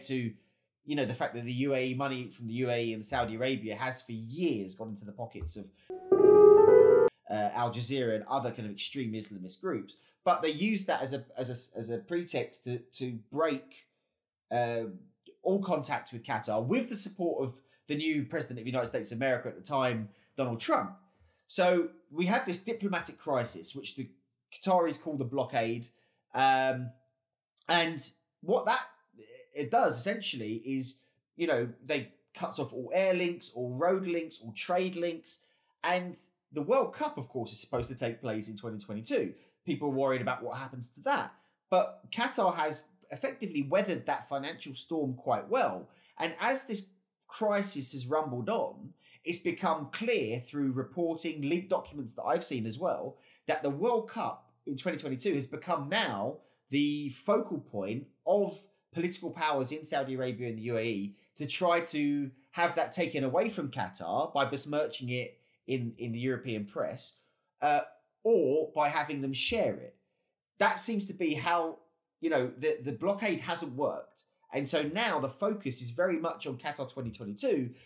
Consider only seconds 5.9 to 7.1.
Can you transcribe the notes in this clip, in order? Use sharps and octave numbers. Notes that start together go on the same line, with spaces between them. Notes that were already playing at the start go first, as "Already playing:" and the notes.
Already playing: F#4
G4
G#4
G4
G#4
G#4
A4
B4
B4
A#4